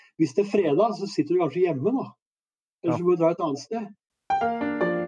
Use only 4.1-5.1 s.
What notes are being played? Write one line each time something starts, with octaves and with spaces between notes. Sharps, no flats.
G5
A#3 F5
D4
F3 D5